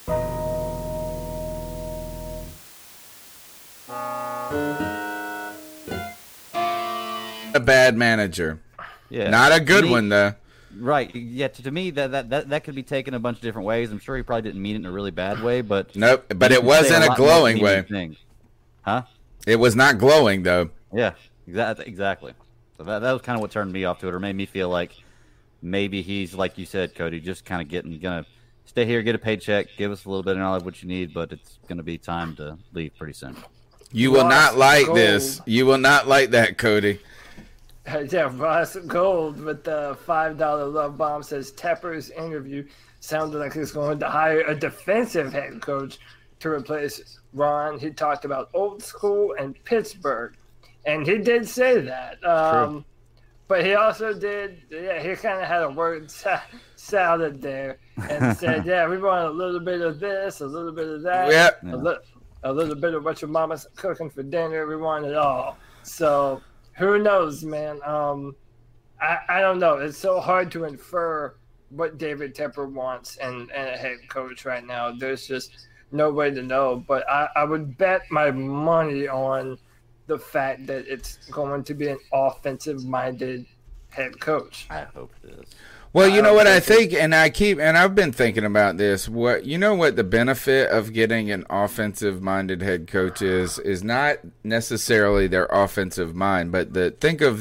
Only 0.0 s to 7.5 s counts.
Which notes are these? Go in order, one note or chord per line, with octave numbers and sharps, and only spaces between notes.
E1 E2 A#2 D3 B4 D#5 A#5
B2 B3 C#4
G#2 D3 E5 F#6
D#4
B4 F5
A2 F4 E5 D6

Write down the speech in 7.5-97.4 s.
a bad manager. Yeah. Not a good me, one though. Right. Yeah. To, to me, that, that that that could be taken a bunch of different ways. I'm sure he probably didn't mean it in a really bad way, but nope. But it wasn't a, a glowing way. Thing. Huh? It was not glowing though. Yeah. Exactly. Exactly. So that, that was kind of what turned me off to it, or made me feel like maybe he's like you said, Cody, just kind of getting gonna stay here, get a paycheck, give us a little bit of knowledge of what you need, but it's gonna be time to leave pretty soon. You will not like Gold. this. You will not like that, Cody. Yeah, Ross Gold with the five dollar love bomb says Tepper's interview sounded like he's going to hire a defensive head coach to replace Ron. He talked about old school and Pittsburgh and he did say that. Um, but he also did, yeah, he kind of had a word sa- salad there and said, yeah, we want a little bit of this, a little bit of that. Yep. Li- a little bit of what your mama's cooking for dinner, We want it all. So who knows, man? Um, I, I don't know. It's so hard to infer what David Tepper wants and, and a head coach right now. There's just no way to know. But I, I would bet my money on the fact that it's going to be an offensive minded head coach. I hope it is. Well, you know what I think, and I keep, and I've been thinking about this. What you know, what the benefit of getting an offensive-minded head coach is is not necessarily their offensive mind, but the think of